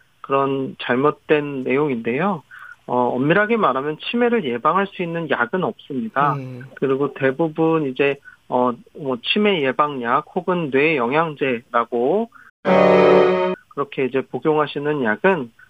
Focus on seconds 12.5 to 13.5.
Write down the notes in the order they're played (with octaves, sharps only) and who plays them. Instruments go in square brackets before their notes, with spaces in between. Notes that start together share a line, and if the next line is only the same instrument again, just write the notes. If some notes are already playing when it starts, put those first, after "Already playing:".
[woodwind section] G2 D3 [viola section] F#3 D#5